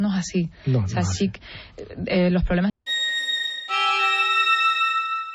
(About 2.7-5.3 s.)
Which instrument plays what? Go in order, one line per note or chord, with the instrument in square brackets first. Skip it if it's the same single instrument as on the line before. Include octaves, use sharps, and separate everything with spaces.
[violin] A#6
[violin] G4 G#5 [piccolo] E6
[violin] A#6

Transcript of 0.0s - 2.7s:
no es así. No, o sea, no sí, eh, los problemas